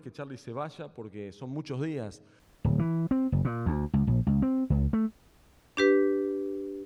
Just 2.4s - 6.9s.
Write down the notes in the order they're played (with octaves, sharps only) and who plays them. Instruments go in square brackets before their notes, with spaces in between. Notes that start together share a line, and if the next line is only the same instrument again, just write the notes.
[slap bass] D1
E3
C4
F#1
A#2
D2
C#2
A#1
C#2
C4
C#2
A3
[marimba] D4 G4 B4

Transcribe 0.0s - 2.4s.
es que Charlie se vaya porque son muchos días